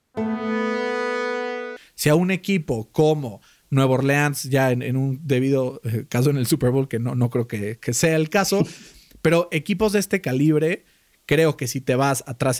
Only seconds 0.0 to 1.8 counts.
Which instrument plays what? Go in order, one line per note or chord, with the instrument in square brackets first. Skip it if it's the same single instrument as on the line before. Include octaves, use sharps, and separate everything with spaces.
[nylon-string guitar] A3 [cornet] B3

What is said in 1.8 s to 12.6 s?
si a un equipo como Nueva Orleans, ya en, un debido eh, caso en el Super Bowl, que no, no creo que, sea el caso, pero equipos de este calibre, creo que si te vas atrás